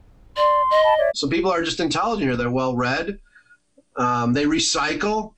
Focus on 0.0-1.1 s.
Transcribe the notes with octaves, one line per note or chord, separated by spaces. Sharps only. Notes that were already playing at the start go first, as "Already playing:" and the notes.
D5 C6
D#5
G5 A5 B5
C#5 D5 E5